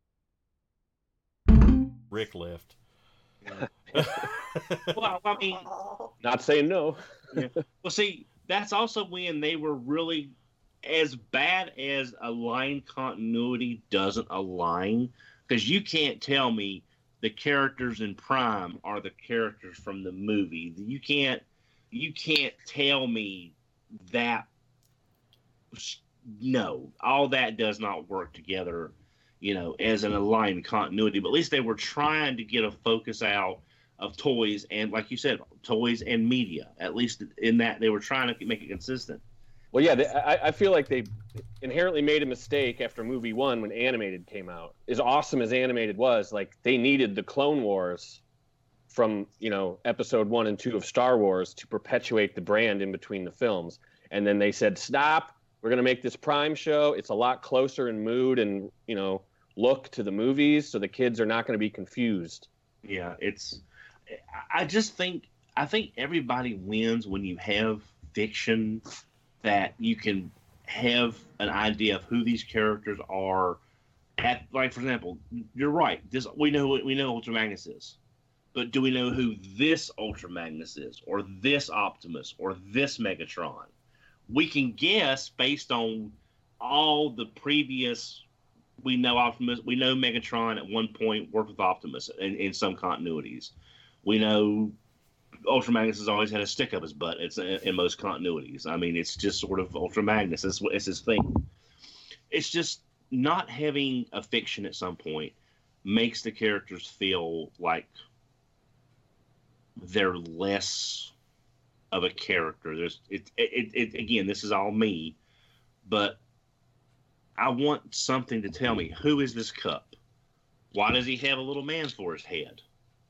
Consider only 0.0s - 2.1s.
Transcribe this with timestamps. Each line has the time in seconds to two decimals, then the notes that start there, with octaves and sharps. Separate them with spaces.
1.48 A3
1.55 C#3
1.61 A3
1.68 C4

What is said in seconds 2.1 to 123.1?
Rick left. Well, I mean, Not saying no. well, see, that's also when they were really as bad as a line continuity doesn't align because you can't tell me the characters in Prime are the characters from the movie. You can't you can't tell me that no, all that does not work together, you know, as an aligned continuity. But at least they were trying to get a focus out of toys and, like you said, toys and media. At least in that they were trying to make it consistent. Well, yeah, they, I, I feel like they inherently made a mistake after movie one when animated came out. As awesome as animated was, like they needed the Clone Wars from you know episode one and two of Star Wars to perpetuate the brand in between the films. And then they said, "Stop! We're going to make this Prime show. It's a lot closer in mood and you know look to the movies, so the kids are not going to be confused." Yeah, it's. I just think I think everybody wins when you have fiction that you can have an idea of who these characters are. At like for example, you're right. This we know we know Ultra Magnus is, but do we know who this Ultra Magnus is, or this Optimus, or this Megatron? We can guess based on all the previous. We know Optimus. We know Megatron at one point worked with Optimus in, in some continuities. We know Ultra Magnus has always had a stick up his butt. It's in, in most continuities. I mean, it's just sort of Ultra Magnus. It's, it's his thing. It's just not having a fiction at some point makes the characters feel like they're less of a character. There's it, it, it again. This is all me, but I want something to tell me who is this cup. Why does he have a little man for his head?